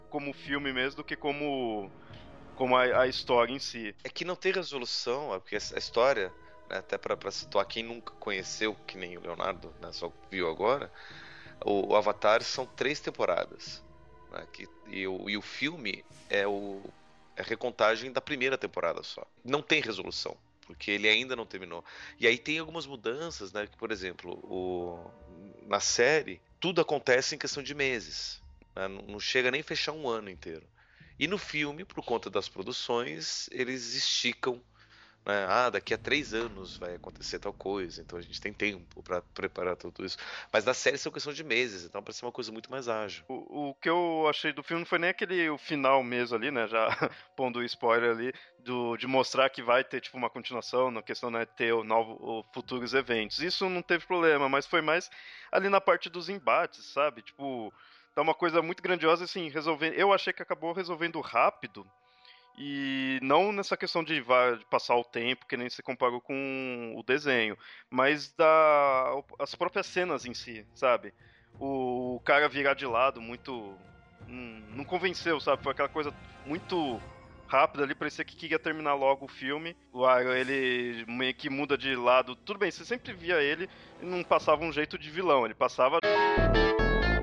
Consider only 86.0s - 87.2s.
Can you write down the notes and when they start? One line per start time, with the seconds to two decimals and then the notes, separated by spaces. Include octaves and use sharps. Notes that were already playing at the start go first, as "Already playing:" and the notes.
86.03 E4 F#4 G#4 C#5 D#5
86.15 A#5
86.37 D#1 G2 E5
86.54 E4 G4 A4 D5
86.79 E1 A3 C#5
87.02 A1 F4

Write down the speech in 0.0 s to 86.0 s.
como filme mesmo do que como, como a, a história em si. É que não tem resolução, é porque a história, né, até pra situar quem nunca conheceu, que nem o Leonardo, né, só viu agora, o, o Avatar são três temporadas. né, que, e, o, e o filme é, o, a recontagem da primeira temporada só. Não tem resolução. Porque ele ainda não terminou. E aí tem algumas mudanças, né? Que, por exemplo, o, na série, tudo acontece em questão de meses. né, Não, não chega nem a fechar um ano inteiro. E no filme, por conta das produções, eles esticam. Né? Ah, daqui a três anos vai acontecer tal coisa, então a gente tem tempo para preparar tudo isso. Mas na série são questão de meses, então parece uma coisa muito mais ágil. O, o que eu achei do filme não foi nem aquele o final mesmo ali, né? Já pondo o spoiler ali, do, de mostrar que vai ter tipo uma continuação, na questão né, ter o novo, o futuros eventos. Isso não teve problema, mas foi mais ali na parte dos embates, sabe? Tipo, tá uma coisa muito grandiosa assim, resolvendo. Eu achei que acabou resolvendo rápido. E não nessa questão de, de passar o tempo, que nem se comparou com o desenho, mas da as próprias cenas em si, sabe? O, cara virar de lado muito. Hum, não convenceu, sabe? Foi aquela coisa muito rápida ali, parecia que queria terminar logo o filme. O Iron, ele meio que muda de lado. Tudo bem, você sempre via ele e não passava um jeito de vilão. Ele passava